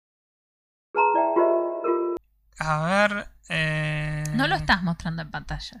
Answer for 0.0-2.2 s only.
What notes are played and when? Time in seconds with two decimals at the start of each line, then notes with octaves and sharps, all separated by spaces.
0.95 G#4 B4 A5 A#5 C6
1.14 E4 D5 E5 G5
1.36 F4 G4 A#4 C5 D#5 E5
1.84 F4 G4 A4 A#4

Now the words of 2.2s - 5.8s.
A ver. eh, No lo estás mostrando en pantalla.